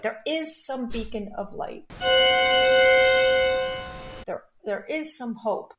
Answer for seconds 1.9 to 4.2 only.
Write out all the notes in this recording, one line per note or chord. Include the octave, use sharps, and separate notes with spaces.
C5 F#5